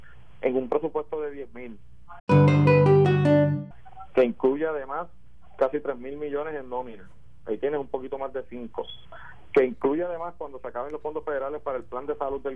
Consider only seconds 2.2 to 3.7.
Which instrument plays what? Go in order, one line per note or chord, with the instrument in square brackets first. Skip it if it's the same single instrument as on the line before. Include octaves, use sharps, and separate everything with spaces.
[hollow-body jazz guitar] G2 D3 B4
C5
B4
G4
F#4
D4